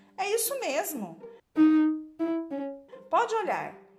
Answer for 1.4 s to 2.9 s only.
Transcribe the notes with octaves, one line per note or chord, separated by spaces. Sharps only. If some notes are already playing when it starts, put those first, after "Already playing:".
D#4
E4
C#4